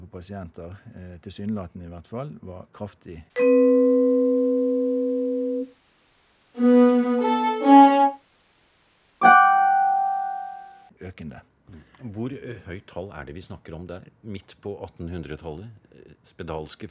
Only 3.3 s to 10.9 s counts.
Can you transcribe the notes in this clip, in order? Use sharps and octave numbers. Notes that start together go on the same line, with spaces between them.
C4 B4
B3
A4
C#4
F#5 G5 D6